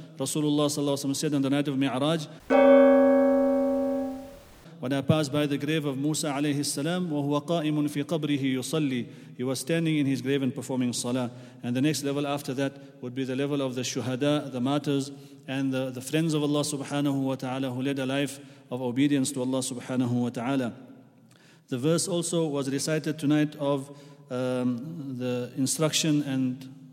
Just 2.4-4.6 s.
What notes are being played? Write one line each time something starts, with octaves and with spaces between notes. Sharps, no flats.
C4 A#4 C#5 D5 G5